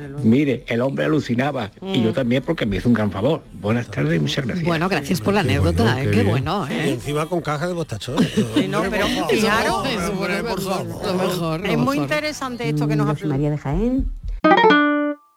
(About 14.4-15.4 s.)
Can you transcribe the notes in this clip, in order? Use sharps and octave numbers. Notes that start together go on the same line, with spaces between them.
D#4
G4
A#4
A4
D4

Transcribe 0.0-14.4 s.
Mire, el hombre alucinaba y yo también porque me hizo un gran favor. Buenas tardes y muchas gracias. Bueno, gracias por la anécdota, eh, qué, bueno, Y ¿eh? encima con caja de no, pero por favor. es muy interesante esto que nos Yo ha soy María de Jaén